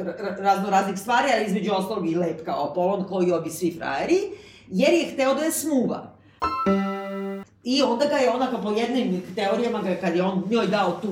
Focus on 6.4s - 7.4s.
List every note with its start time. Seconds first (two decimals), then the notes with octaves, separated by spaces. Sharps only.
6.42 C6 E6
6.66 G3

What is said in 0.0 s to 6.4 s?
ra- razno raznih stvari, ali između ostalog i lep kao Apolon, koji obi svi frajeri, jer je hteo da je smuva.